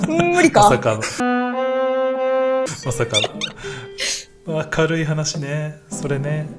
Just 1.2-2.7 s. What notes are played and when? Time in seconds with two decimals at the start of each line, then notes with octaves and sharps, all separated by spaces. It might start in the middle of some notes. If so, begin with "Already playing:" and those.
Already playing: B3
1.55 C4
2.18 C4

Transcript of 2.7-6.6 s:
まさかの。明るい話ね。それね。